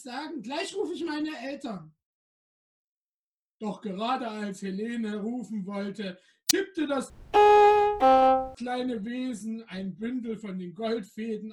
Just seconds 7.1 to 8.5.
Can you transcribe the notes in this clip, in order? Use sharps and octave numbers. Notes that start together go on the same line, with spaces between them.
G#4
C4